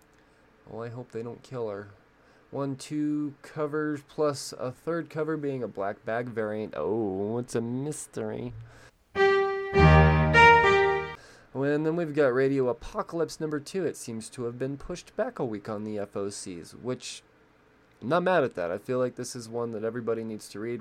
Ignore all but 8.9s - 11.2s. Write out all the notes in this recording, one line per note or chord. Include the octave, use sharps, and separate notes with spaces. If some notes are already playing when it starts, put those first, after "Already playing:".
G4
D#2 D#3 G4
A#4
G4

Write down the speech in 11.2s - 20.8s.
And then we've got Radio Apocalypse number two. It seems to have been pushed back a week on the FOCs, which I'm not mad at that. I feel like this is one that everybody needs to read.